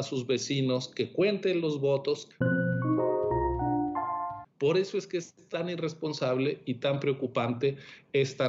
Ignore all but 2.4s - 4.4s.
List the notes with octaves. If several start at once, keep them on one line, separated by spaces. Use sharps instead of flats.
B2 F3 C4 C5 F#6
D#4 C#6
F#4 G#4 C5 D#5 A#5
C2 B2 F4 A#5
D4 F#5
F5 A5 C6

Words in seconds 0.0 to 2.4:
sus vecinos, que cuente los votos.